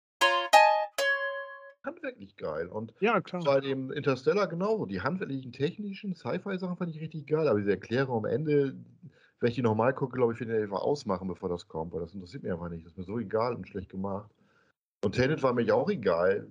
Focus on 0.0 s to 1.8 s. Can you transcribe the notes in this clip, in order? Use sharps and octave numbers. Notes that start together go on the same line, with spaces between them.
F4 C#5 A#5 C6
D#5 G#5 A5
C#5 C6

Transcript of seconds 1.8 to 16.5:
handwerklich geil. Und ja, klar. bei dem Interstellar genauso. Die handwerklichen, technischen Sci-Fi-Sachen fand ich richtig geil. Aber diese Erklärung am Ende, wenn ich die nochmal gucke, glaube ich, finde ich einfach ausmachen, bevor das kommt, weil das interessiert mich einfach nicht. Das ist mir so egal und schlecht gemacht. Und Tenet war mir auch egal,